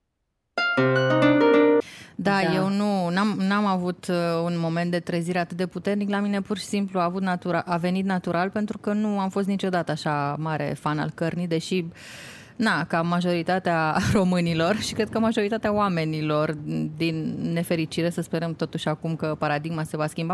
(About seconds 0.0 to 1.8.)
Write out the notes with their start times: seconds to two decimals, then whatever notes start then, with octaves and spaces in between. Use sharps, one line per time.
0.58 F5
0.77 C3
0.96 F#6
1.10 D#4
1.22 D4
1.41 A#4
1.54 D4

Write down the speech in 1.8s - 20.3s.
Da, da, eu nu, n-am, n-am avut uh, un moment de trezire atât de puternic. La mine pur și simplu a, avut natura, a venit natural pentru că nu am fost niciodată așa mare fan al cărnii, deși na, ca majoritatea românilor și cred că majoritatea oamenilor din nefericire, să sperăm totuși acum că paradigma se va schimba.